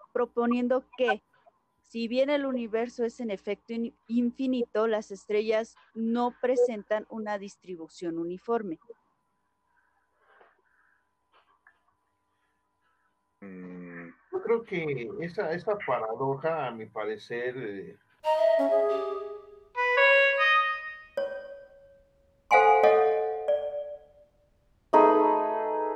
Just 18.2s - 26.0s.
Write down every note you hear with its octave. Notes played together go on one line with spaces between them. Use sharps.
D#5 A#5
E5
C#4
G#4
G4
B4
C#5
D#5
C#5
A4 C5 F5 F#5 G#5 C6
A4 C#5 D#5 F5 F#5
D5
A3 D#4 G#4 B4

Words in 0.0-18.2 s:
proponiendo que, si bien el universo es en efecto infinito, las estrellas no presentan una distribución uniforme. Mm, yo creo que esa, esa paradoja, a mi parecer, eh,